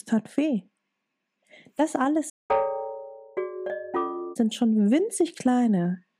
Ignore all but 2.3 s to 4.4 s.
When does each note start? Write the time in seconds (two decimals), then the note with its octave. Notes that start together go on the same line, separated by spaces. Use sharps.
2.50 G#4 A4 C#5 D5 G5 A#5
3.37 F#4 G#4 D5
3.66 D5 D#5
3.94 C#4 F4 A4 D6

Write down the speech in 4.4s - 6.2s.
sind schon winzig kleine